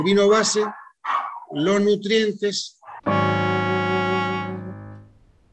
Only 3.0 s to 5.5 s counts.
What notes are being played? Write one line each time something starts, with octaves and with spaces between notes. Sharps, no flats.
G#1 F#3 C#4 D5 C#6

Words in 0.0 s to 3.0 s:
vino base, los nutrientes,